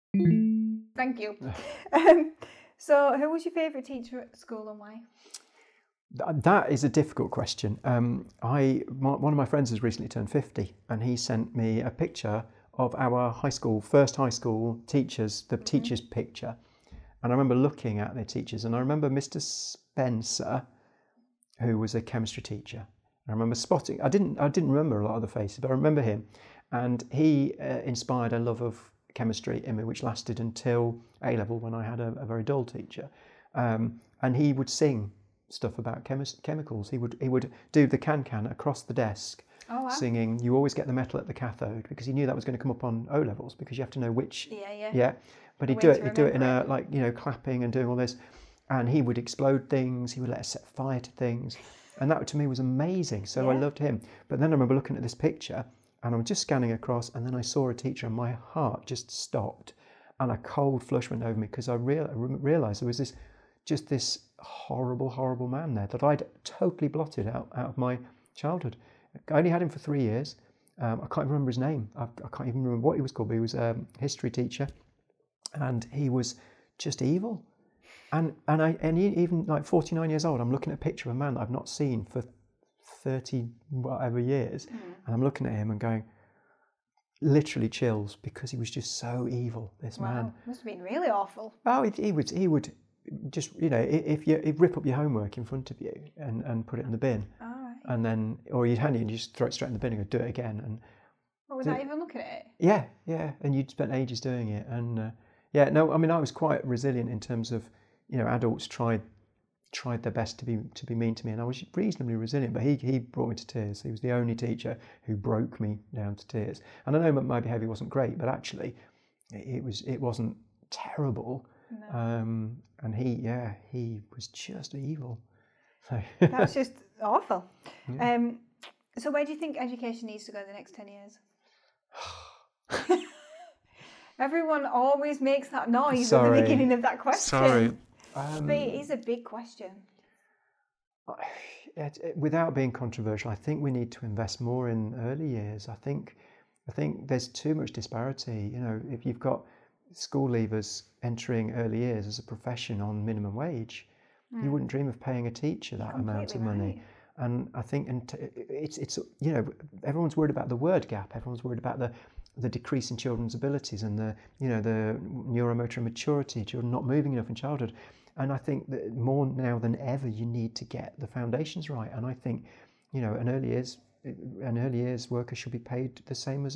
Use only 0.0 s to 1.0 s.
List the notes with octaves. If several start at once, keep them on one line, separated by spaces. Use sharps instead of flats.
G3
F4
E3
A3